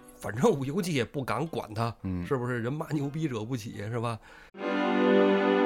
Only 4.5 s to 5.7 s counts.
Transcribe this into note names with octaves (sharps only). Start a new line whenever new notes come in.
G3 B3 D4 F4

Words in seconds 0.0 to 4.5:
反正武游记也不敢管他，嗯。是不是？人骂牛逼惹不起，是吧？